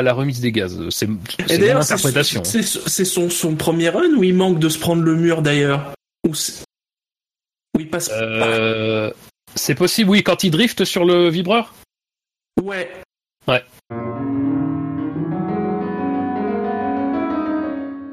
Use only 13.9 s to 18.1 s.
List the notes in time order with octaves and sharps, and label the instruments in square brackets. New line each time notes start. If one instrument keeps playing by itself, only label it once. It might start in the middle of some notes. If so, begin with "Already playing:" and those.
Already playing: [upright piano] A#2
A#2
C#3
C#3
D#3
C#3
D#3
E3
F#3
G#3
F#3
B3
C#4
B3
G#3
A#3
B3
C#4
C#4
E4
D#4
D#4
C#4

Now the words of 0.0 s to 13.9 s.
la remise des gaz. C'est interprétation. C'est son, son premier run ou il manque de se prendre le mur d'ailleurs Ou il passe. Euh, c'est possible, oui, quand il drift sur le vibreur? Ouais. Ouais.